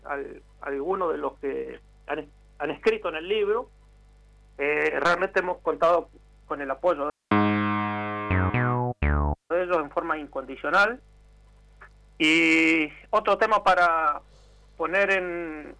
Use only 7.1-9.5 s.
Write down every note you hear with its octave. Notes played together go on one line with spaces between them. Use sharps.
G#2
F#2
B2
D2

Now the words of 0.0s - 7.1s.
al, alguno de los que han, escrito en el libro. Eh, realmente hemos contado con el apoyo